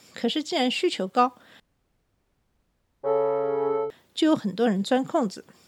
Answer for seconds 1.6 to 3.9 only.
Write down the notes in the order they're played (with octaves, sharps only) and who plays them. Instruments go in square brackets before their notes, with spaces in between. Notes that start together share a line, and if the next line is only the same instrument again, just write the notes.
[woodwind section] C#3 [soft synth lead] A4